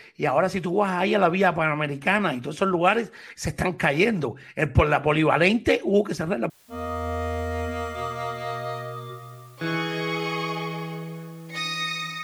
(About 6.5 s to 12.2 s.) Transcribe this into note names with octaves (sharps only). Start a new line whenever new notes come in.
E2 A#3 D#5
B2 D6
E3 G#4 D#5 C#6
D#6 A#6 C#7